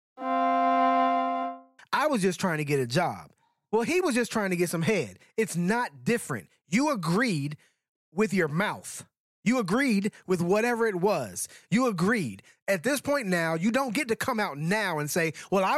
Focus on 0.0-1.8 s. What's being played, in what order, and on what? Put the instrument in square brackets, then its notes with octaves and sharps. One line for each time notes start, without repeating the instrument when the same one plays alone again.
[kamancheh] C4 F5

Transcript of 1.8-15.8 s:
I was just trying to get a job." Well, he was just trying to get some head. It's not different. You agreed with your mouth. You agreed with whatever it was. You agreed. At this point now, you don't get to come out now and say, Well, I